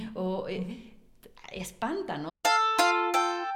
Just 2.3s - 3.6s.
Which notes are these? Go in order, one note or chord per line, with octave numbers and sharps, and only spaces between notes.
A4 F5
F4 F5
A4 G5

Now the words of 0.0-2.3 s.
O eh, espanta, ¿no?